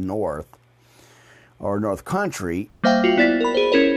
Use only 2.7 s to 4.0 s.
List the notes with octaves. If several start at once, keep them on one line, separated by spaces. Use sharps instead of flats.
G3 A#3 C5 E5 F5 G5
F4 F#4
B3 E4 D5 A6 B6
A#4 B5
G#4 C5
C#4 E4 A#4 C#5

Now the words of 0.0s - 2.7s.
north or north country,